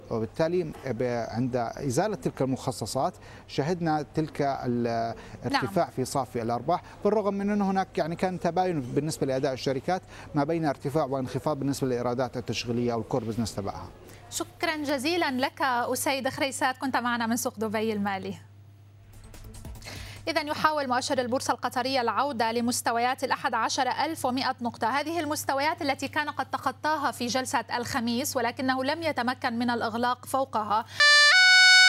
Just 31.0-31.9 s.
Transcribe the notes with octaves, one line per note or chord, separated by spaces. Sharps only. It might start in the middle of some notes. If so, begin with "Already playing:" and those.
Already playing: D5
F#5